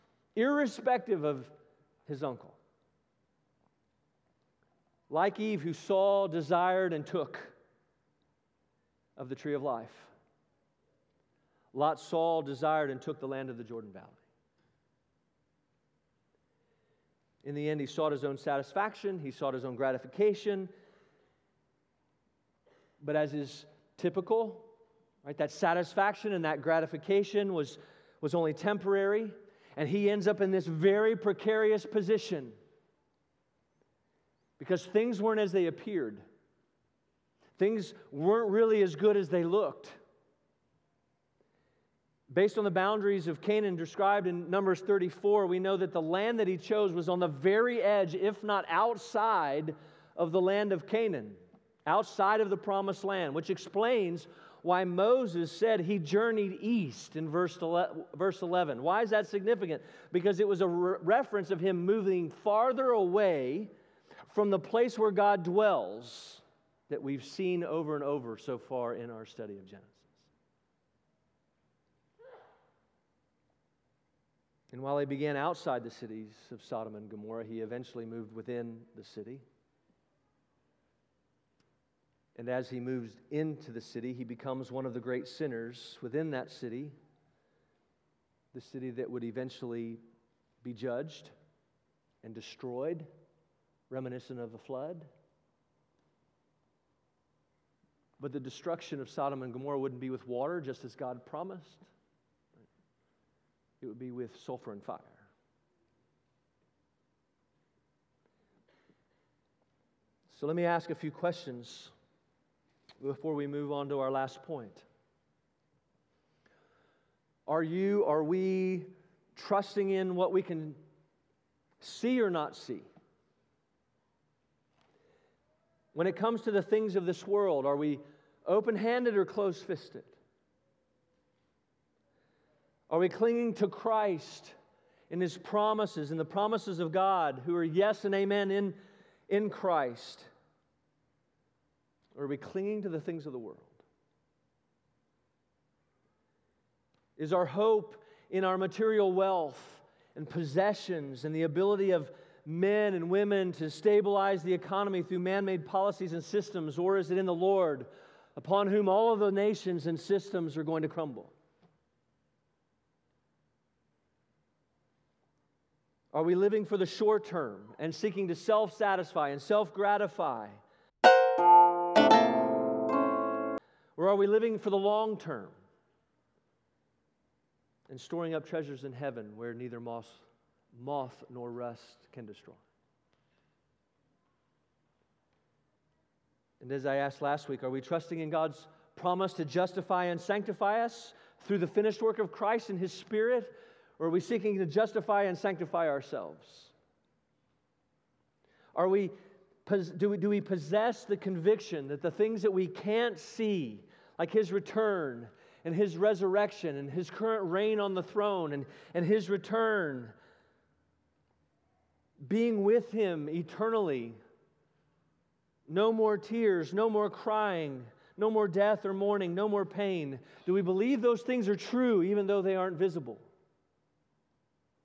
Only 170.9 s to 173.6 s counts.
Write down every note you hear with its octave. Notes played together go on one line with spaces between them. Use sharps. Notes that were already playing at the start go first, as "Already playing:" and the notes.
A#4 C5 F#5
F3
A2 C3 A3 D4
A#3 A4
C#4 C5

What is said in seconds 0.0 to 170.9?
irrespective of his uncle. Like Eve, who saw, desired, and took of the tree of life. Lot saw, desired, and took the land of the Jordan Valley. In the end, he sought his own satisfaction, he sought his own gratification. But as is typical, right, that satisfaction and that gratification was, was only temporary, and he ends up in this very precarious position because things weren't as they appeared. Things weren't really as good as they looked. Based on the boundaries of Canaan described in Numbers 34, we know that the land that he chose was on the very edge, if not outside, of the land of Canaan, outside of the promised land, which explains why Moses said he journeyed east in verse 11. Why is that significant? Because it was a re- reference of him moving farther away from the place where God dwells that we've seen over and over so far in our study of Genesis. And while he began outside the cities of Sodom and Gomorrah, he eventually moved within the city. And as he moves into the city, he becomes one of the great sinners within that city, the city that would eventually be judged and destroyed, reminiscent of the flood. But the destruction of Sodom and Gomorrah wouldn't be with water, just as God promised, it would be with sulfur and fire. So let me ask a few questions before we move on to our last point. Are you, are we trusting in what we can see or not see? When it comes to the things of this world, are we open handed or close fisted? Are we clinging to Christ and His promises, and the promises of God, who are yes and amen in, in Christ? Or are we clinging to the things of the world? Is our hope in our material wealth and possessions and the ability of men and women to stabilize the economy through man made policies and systems, or is it in the Lord, upon whom all of the nations and systems are going to crumble? Are we living for the short term and seeking to self satisfy and self gratify?